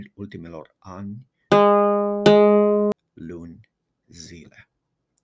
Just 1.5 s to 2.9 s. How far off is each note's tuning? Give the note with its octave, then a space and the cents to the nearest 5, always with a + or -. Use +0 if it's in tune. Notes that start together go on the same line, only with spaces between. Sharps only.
G#3 -25
G#3 +0